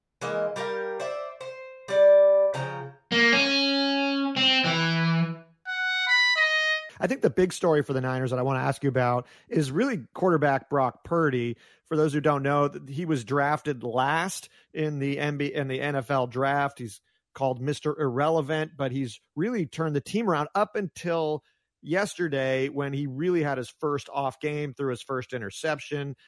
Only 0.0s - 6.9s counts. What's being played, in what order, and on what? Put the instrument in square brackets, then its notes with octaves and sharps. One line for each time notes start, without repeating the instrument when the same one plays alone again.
[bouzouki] E3 G#3 A#3 D#5
G3 G4 A#4 F5
C5 D5 E5
C5
G3 D5
C#3 F3 G5 A#5
[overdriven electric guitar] A#3
C#4
C4
E3
[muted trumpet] F#5
B5
D#5